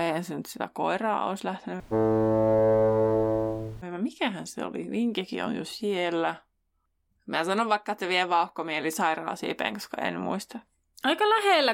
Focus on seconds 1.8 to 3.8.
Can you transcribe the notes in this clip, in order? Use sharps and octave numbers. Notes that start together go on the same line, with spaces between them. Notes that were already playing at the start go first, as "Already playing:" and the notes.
A2